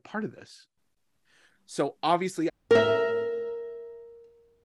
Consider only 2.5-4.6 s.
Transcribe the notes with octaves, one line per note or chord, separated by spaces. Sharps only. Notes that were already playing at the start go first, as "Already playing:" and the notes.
A#4 E5